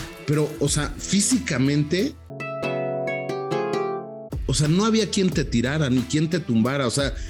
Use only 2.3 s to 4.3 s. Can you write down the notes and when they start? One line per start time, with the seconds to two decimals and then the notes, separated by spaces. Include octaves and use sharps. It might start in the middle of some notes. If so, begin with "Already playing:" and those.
Already playing: C#3 F#3 A3
2.40 E5
2.62 C#3 F#3 B3 E5
3.07 C#5
3.29 G4
3.51 F3 A3 C#4 G#4
3.73 G4